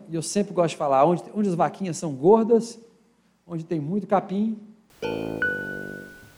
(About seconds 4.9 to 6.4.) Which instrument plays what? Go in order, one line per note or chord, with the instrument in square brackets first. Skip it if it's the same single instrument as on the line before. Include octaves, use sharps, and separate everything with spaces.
[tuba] A1 [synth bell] A#4 B4 A5
[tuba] G1 [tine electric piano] F#6